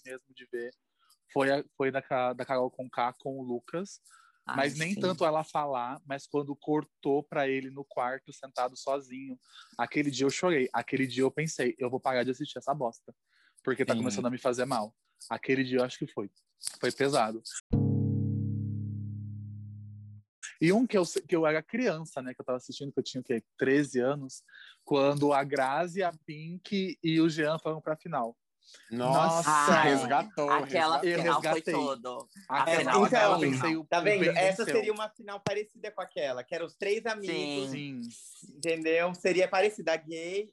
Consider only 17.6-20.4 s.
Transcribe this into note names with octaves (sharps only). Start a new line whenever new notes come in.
G#2 C#3 A#3